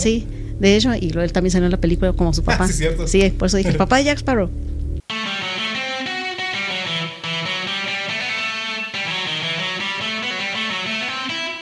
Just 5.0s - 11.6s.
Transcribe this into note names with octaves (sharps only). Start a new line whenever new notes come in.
A3
G3
F#3
A3
C4
F#4
F#4
G3
F#3
E3
E3
F#3
G3
G3
A3
B3
A3
G3
E3
F#3
D#3
E3
F#3
G3
A3
B3
F#3
G3
A3
F#3
A3
B3
C4
E4